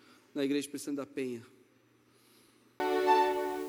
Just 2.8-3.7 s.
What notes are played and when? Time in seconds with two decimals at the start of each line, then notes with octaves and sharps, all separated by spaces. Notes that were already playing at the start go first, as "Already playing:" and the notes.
Already playing: D4 F#4 A4
3.06 A5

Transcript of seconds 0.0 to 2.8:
na igreja Presidente da Penha.